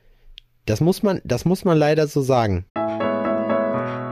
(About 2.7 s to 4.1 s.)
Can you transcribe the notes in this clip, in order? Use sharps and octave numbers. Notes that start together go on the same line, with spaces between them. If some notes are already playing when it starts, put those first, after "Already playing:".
A2 E5 G#5
G#3 B3 C#5 E5
A2 C#5 E5
G#3 B3 C#5 E5
B2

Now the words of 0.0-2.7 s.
Das muss man, das muss man leider so sagen.